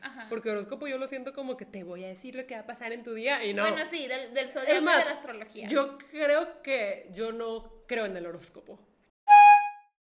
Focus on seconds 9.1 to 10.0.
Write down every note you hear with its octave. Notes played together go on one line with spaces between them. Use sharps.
G#5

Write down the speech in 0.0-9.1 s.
ajá. Porque horóscopo yo lo siento como que te voy a decir lo que va a pasar en tu día y no. Bueno, sí, del, del zodiaco es más, y de la astrología. yo creo que yo no creo en el horóscopo.